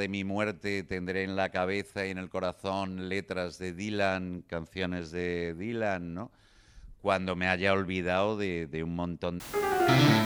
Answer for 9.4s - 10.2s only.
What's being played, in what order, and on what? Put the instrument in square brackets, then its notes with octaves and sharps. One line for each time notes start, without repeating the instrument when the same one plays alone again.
[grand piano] G#4
G4
F#4
F4
[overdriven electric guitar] C3 [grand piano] E4
[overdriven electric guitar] D3
A2